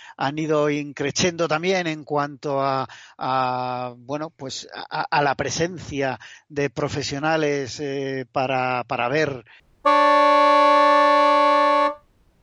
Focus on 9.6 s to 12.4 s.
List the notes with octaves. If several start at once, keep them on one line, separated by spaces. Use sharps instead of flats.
D4 C#5 D5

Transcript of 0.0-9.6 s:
han ido increciendo también en cuanto a, bueno, pues a, la presencia de profesionales para, para ver